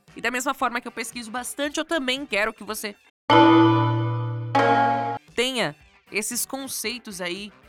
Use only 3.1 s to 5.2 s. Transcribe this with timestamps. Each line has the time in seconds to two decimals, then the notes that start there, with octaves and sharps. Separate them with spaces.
3.30 A#2 D4 E4 B4 D#6
4.55 A#3 C#4